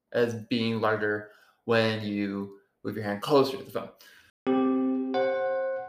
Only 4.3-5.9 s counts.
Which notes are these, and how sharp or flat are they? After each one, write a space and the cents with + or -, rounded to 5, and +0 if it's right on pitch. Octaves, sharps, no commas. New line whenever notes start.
C4 +0 G4 +0
C5 +25 F#5 +0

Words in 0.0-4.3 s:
as being larger when you move your hand closer to the phone.